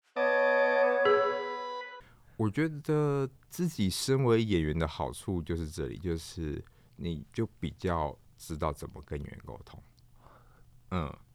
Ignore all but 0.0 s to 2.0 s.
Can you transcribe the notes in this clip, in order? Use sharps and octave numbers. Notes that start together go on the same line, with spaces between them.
B3 C#5 D#5 A5 D6
G#4 B4 B5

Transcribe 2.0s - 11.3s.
我觉得自己身为演员的好处就是这里，就是你就比较知道怎么跟演员沟通。嗯，